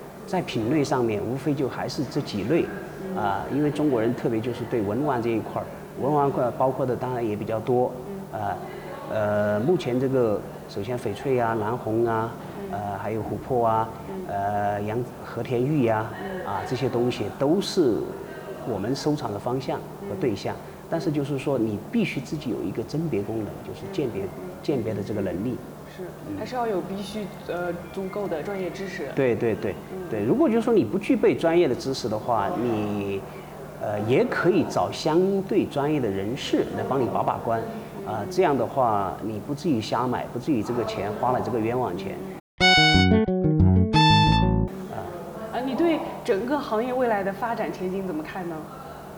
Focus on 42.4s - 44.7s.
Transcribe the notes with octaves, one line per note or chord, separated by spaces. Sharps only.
F#3 F#5
D#3
F#2
A3
F#3
D#3
F#2
A3
D#3 A5
G#2
A1
F#3